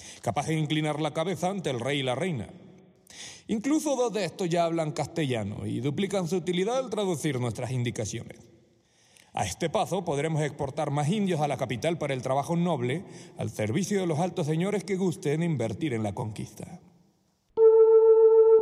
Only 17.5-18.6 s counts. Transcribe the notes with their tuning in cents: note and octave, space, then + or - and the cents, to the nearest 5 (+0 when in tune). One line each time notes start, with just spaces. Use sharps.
A4 +20